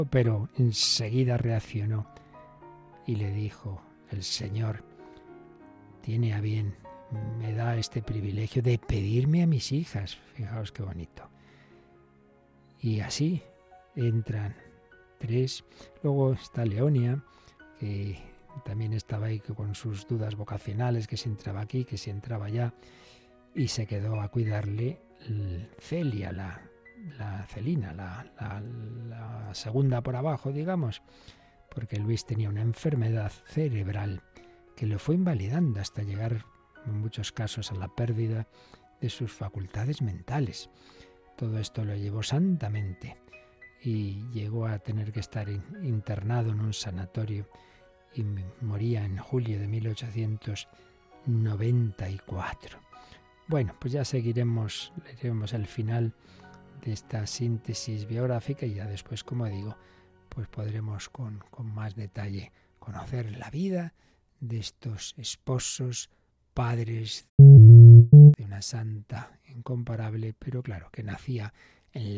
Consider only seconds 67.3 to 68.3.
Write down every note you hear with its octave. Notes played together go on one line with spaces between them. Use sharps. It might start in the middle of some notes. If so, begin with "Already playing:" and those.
C#3
A2
A#2
D3